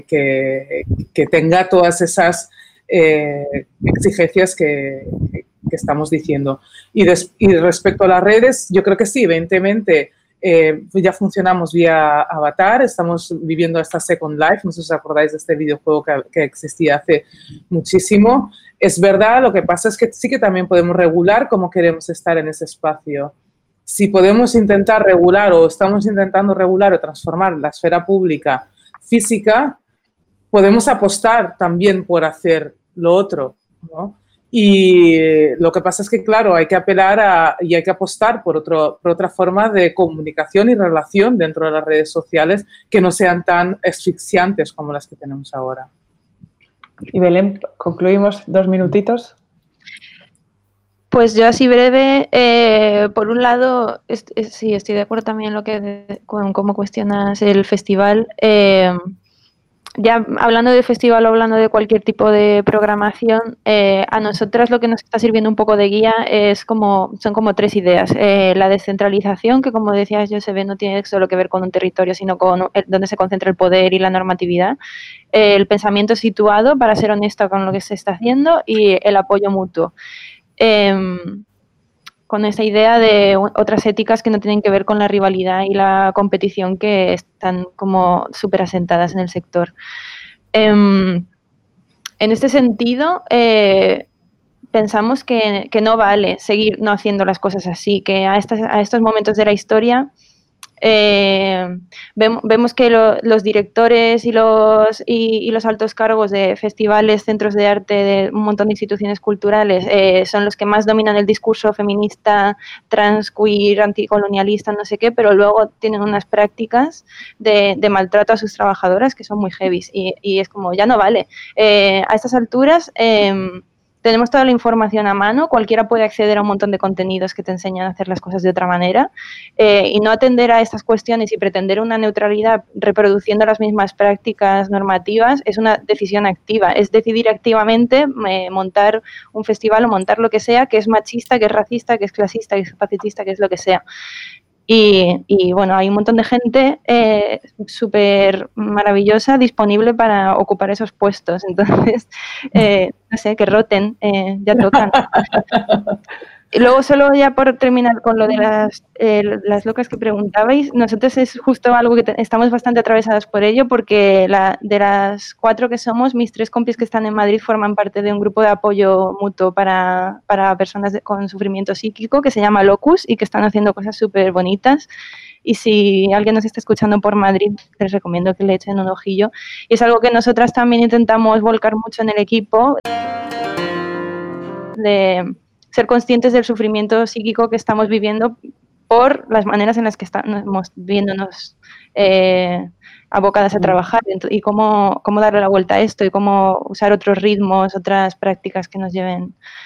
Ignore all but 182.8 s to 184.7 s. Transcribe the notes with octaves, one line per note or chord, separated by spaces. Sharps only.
G2 A#3
C4
G2
A#3
D#3
G3
G2 F3
C4
G2
D#3
C3
G3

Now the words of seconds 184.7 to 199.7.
de ser conscientes del sufrimiento psíquico que estamos viviendo por las maneras en las que estamos viéndonos eh, abocadas a mm. trabajar y cómo, cómo darle la vuelta a esto y cómo usar otros ritmos, otras prácticas que nos lleven